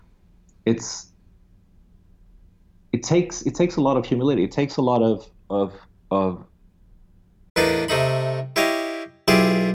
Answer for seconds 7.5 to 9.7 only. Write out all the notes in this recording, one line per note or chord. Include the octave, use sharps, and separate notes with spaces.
E2 A2 A#3 D4 D#4 B4
C3 A3 D#4 B5
E4 G4 C#5 D#5 F5
B1 E4 F4 G4 G#4 D5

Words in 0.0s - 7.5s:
It's it takes it takes a lot of humility. It takes a lot of of of